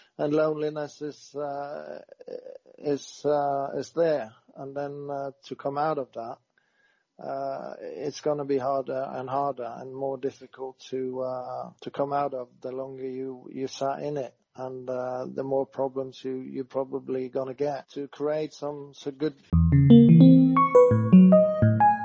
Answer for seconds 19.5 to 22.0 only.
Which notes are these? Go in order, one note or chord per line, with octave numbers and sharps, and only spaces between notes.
E2
C#3
A#3
E3
C4
C#6
B4
A2
F#3
D#5
A2
G#5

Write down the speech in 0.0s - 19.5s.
and loneliness is uh, is uh, is there. And then uh, to come out of that uh, it's going to be harder and harder and more difficult to uh, to come out of the longer you you sat in it and uh, the more problems you you're probably going to get. To create some some good